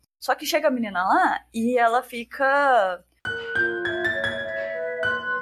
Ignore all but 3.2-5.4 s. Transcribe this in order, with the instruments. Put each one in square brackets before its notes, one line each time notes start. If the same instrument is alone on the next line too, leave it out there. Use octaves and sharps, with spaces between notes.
[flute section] A#4 [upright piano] F#6
[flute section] F4 [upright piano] G6
[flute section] E5 [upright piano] G#6
[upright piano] A6
[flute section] C#5
[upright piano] G#6
[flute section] E5
B4
[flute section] C6 [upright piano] F#6